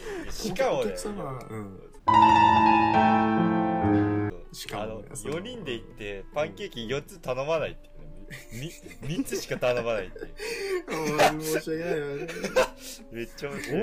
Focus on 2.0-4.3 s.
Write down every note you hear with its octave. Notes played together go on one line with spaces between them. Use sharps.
A2 B5
A#5
A5
A#5
A5
A2
A5
G#5
A3 G5
F3
G#2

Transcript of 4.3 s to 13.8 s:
しかもねあの、その4人で行って、パンケーキ4つ頼まないっていうね。み3つしか頼まないっていう。うん申し訳ないわね。めっちゃ面白い。